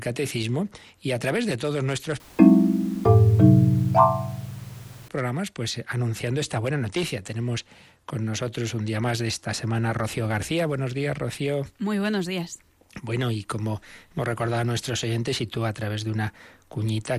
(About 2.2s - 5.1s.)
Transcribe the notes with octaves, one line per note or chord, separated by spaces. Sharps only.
F#3 G#3 C4 D#4 E4
F#2 A2 A4 F5 D6
C3 F#3 D#4
E5 F#5 A5 A#5 C6 D6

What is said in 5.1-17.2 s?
programas pues anunciando esta buena noticia. Tenemos con nosotros un día más de esta semana Rocío García. Buenos días, Rocío. Muy buenos días. Bueno, y como hemos recordado a nuestros oyentes, y tú a través de una cuñita